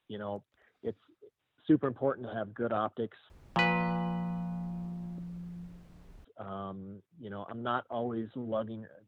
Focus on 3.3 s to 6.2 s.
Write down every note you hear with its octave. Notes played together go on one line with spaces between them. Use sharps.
A#2 F3 B4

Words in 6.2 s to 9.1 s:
Um, you know, I'm not always lugging,